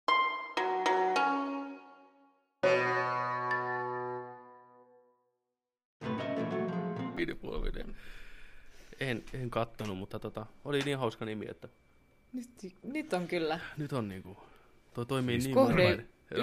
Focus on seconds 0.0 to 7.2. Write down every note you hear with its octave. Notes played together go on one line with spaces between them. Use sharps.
C6
F#3
F#3
C#4
B2 C#5
A6
C#2 F#2 A2 C3 A3 B4
C#4 A#4 D#5 E5
A#2 C#3 E3 A3
F#3 A3
F3 G#3
A#2 C4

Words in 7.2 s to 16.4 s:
video. Full video. En, en kattonut, mutta tota, oli niin hauska nimi, että Nyt, nyt on kyllä. nyt on niinku, toi toimii niin Kohde Joo.